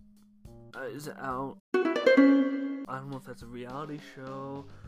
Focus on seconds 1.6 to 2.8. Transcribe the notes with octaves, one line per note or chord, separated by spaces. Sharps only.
F#4
E4
D5
C5
C#4